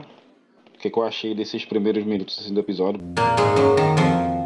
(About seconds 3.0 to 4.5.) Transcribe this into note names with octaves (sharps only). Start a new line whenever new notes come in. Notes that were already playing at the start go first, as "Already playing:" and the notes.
Already playing: F2
A#2 A#3
G#2 G#3
F#2 F#3
D#3
F2 F3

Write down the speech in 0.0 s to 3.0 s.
O que, que eu achei desses primeiros minutos assim, do episódio.